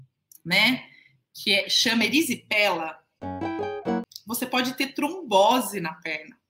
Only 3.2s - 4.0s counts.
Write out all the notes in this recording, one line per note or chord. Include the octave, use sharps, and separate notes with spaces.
F#2 C#4
E4 F#5 G5
G#4 C#5 G5
F#3 A#3 E4 C#5 F#5